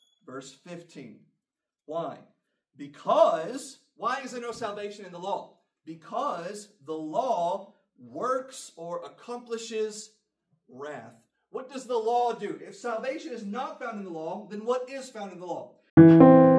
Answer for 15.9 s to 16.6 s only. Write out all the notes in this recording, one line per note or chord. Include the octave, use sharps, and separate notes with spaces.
E3
C4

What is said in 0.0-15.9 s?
Verse 15. Why? Because, why is there no salvation in the law? Because the law works or accomplishes wrath. What does the law do? If salvation is not found in the law, then what is found in the law?